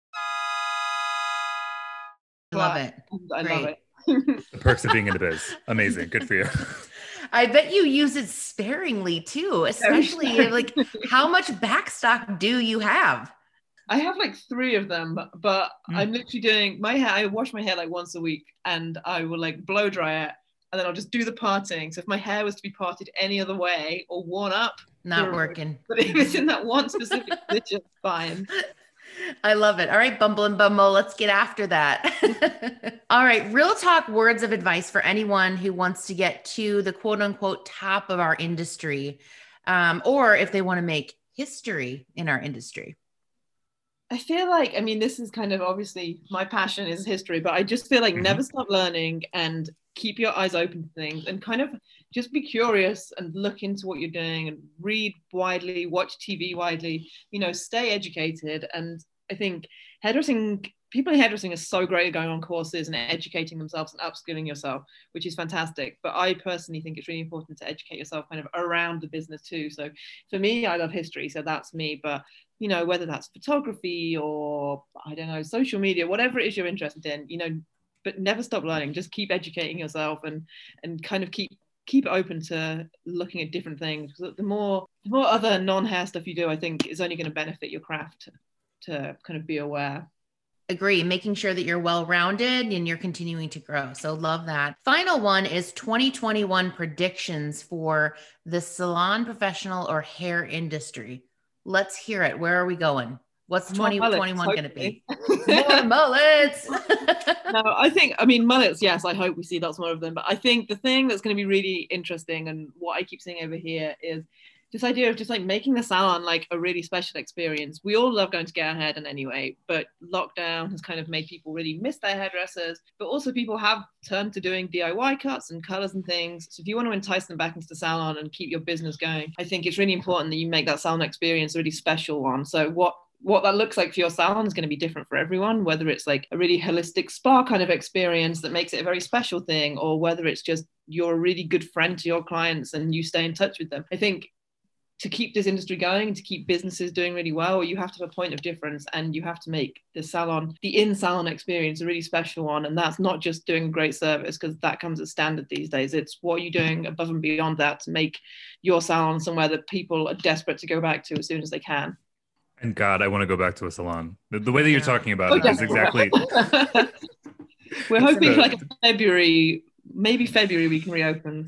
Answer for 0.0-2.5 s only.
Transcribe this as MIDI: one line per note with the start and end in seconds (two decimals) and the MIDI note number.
0.15 2.10 77
0.15 2.10 80
0.15 2.10 83
0.15 2.10 87